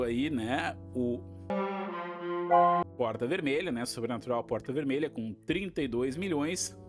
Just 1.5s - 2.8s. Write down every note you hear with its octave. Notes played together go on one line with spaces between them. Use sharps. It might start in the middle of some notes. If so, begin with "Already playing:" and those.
Already playing: G3 C5 D#5 G#5
F3
F3
F3 C5 F5 G#5 C6